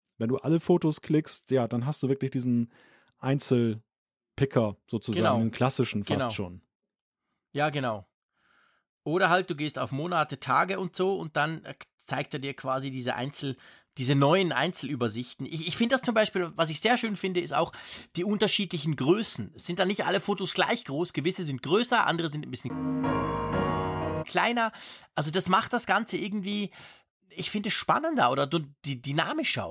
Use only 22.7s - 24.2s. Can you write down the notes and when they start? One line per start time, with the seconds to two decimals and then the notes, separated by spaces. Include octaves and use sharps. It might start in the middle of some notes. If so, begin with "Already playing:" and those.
Already playing: F2 D#3 A#3
23.03 A#1 G#2 D#3 A#3 A#4 C#5
23.52 F#2 D#3 F#3 A#3 A#4 C#5
24.01 D#3 B4 D#5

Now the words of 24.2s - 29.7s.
kleiner. Also das macht das Ganze irgendwie, ich finde, spannender oder dynamischer,